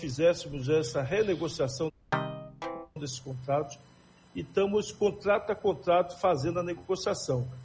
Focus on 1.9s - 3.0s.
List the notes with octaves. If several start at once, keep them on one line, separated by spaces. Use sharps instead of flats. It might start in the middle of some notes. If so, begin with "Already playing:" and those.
C3 D#3 G3 D#5
E3 C4